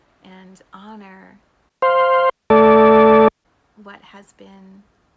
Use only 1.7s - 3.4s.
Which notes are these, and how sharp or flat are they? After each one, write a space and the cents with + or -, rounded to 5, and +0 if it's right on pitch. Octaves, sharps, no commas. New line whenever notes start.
C5 +0 F5 +0
A3 +0 A4 +0 D5 -20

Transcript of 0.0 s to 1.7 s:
and honor